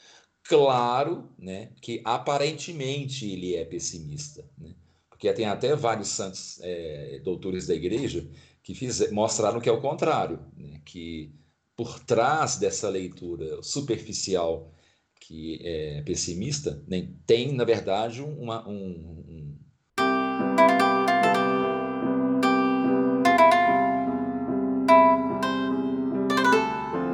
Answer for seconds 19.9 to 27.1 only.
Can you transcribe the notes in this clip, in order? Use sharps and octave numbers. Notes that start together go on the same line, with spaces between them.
C2 G4
C3 G3 B3
E4
F4
C2 G4
F4
C3 G3 B3 A4
G4
C2
C3 G3 B3
C2 G4
C3 G3 B3
E2 F4
E4
F4
C3 G3
E2
C3 G3
E2 E4
C3 G3
C5
E2
C3 G3
D5
C5
B4
D2 A4
D3 F3 C4 F4